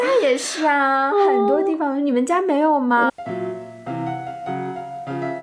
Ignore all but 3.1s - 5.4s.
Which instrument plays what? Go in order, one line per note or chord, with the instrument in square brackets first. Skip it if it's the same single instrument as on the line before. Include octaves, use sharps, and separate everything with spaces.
[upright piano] F5
A#2 F#3 E5
C3 E3 F5
F#5
F5
C#3 F#3 F#5
F5
C#3 F3 F5
E5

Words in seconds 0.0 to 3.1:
现在也是啊，很多地方，你们家没有吗？